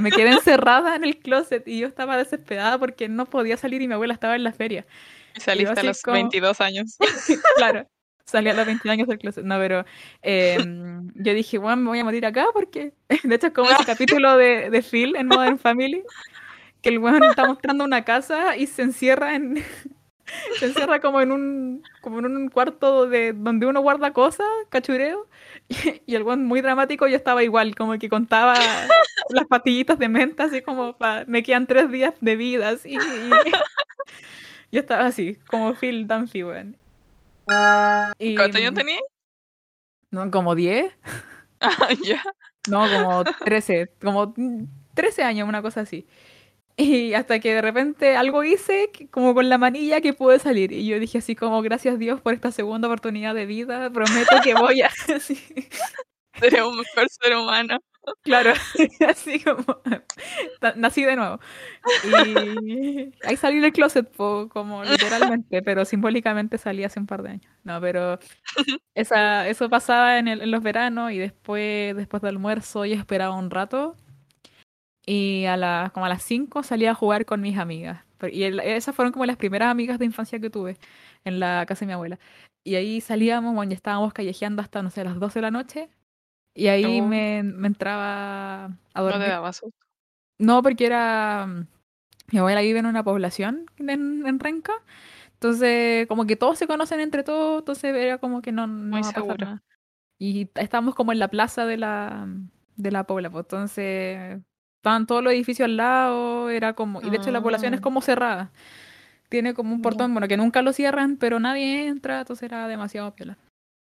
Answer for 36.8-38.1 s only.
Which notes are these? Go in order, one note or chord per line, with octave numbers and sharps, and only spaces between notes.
G#3 F6 G#6